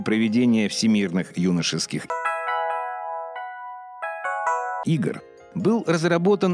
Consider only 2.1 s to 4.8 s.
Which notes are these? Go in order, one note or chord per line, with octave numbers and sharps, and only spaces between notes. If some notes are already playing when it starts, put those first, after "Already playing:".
Already playing: B4 E5
E5 G#5
F#5 B5
E5 G#5
F#5 B5
E5 G#5
C#5 F#5
B4 E5